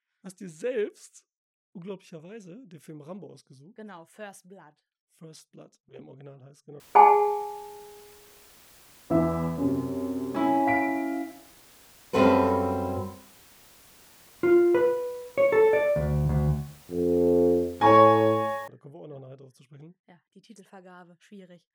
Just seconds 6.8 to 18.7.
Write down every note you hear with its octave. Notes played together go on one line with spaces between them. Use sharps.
G#4 F#5 G#5 A5
E2 E4 E5
F#2 C3
C#4 E4
F5 B6 D7
F#2 G3 C4 F4 A4 B4
F4
B4
C#5
A4
D5
D2
D2
F2
A2 C#5 G#5 A#5 C#6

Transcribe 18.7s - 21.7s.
Da kommen wir auch noch nachher drauf zu sprechen. Ja, die Titelvergabe, schwierig.